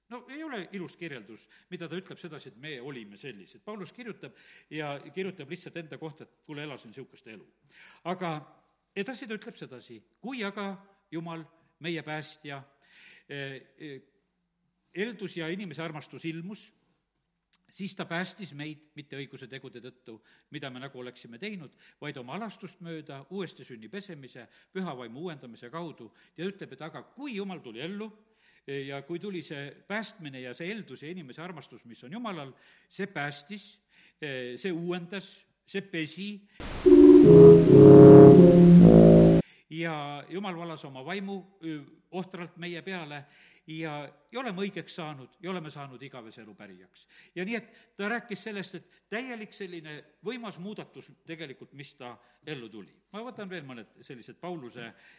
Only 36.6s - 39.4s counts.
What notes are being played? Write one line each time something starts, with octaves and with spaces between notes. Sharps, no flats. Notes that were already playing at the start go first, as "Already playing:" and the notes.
D4 F4 F#4
E2 G#2 C#3 E3 G#3
C2 G#2 C#3 F3 D#4 F#4
F3
A1